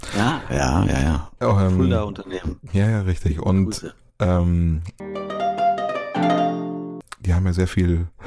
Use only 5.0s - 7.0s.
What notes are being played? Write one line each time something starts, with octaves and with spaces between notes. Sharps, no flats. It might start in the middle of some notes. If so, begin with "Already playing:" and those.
Already playing: D#2 D#3 G3
D5
D#5
F5
F5
D#5
D#5
D5
C3 F3 A3 D4 G5
F5
D#5
F5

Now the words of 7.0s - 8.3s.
die haben ja sehr viel,